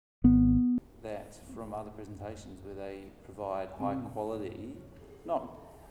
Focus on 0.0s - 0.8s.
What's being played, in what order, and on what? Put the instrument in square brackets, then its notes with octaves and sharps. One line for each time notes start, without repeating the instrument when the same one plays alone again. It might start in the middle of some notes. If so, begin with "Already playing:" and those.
[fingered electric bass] G#1 B3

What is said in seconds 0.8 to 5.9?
that from other presentations where they provide high Mm. quality, not